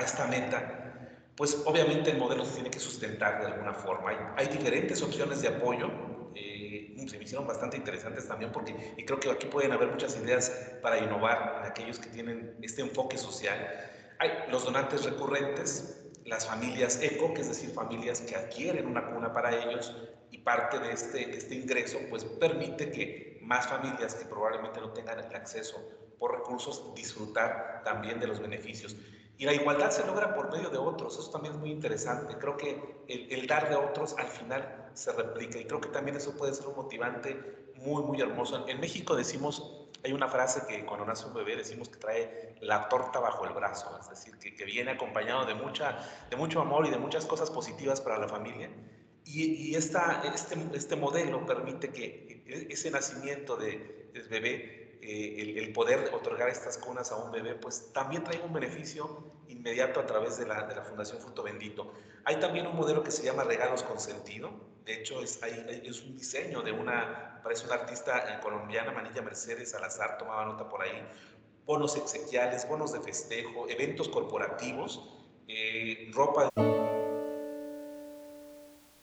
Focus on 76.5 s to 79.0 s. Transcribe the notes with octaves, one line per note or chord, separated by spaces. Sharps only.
D4 A4 C#5 D#5 E5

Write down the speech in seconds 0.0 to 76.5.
a esta meta, pues obviamente el modelo se tiene que sustentar de alguna forma. Hay, diferentes opciones de apoyo, eh, se me hicieron bastante interesantes también porque y creo que aquí pueden haber muchas ideas para innovar en aquellos que tienen este enfoque social. Hay los donantes recurrentes, las familias eco, que es decir, familias que adquieren una cuna para ellos y parte de este, este ingreso pues permite que más familias que probablemente no tengan el acceso por recursos disfrutar también de los beneficios. Y la igualdad se logra por medio de otros, eso también es muy interesante. Creo que el, el, dar de otros al final se replica y creo que también eso puede ser un motivante muy, muy hermoso. En México decimos hay una frase que cuando nace un bebé decimos que trae la torta bajo el brazo, es decir, que, que viene acompañado de, mucha, de mucho amor y de muchas cosas positivas para la familia. Y, y esta, este, este modelo permite que ese nacimiento de, del bebé eh, el, poder otorgar estas cunas a un bebé, pues también trae un beneficio inmediato a través de la, de la, Fundación Fruto Bendito. Hay también un modelo que se llama Regalos con Sentido. De hecho, es, hay, es un diseño de una, parece una artista eh, colombiana, Manilla Mercedes Salazar, tomaba nota por ahí. Bonos exequiales, bonos de festejo, eventos corporativos, eh, ropa